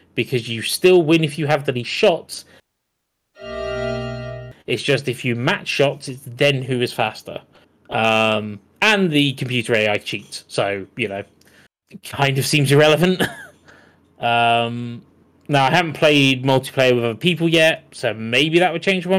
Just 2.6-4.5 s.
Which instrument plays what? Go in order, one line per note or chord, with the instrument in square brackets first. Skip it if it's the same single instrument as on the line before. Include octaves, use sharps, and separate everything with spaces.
[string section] B1 A#3 G4 D#5 E5 F6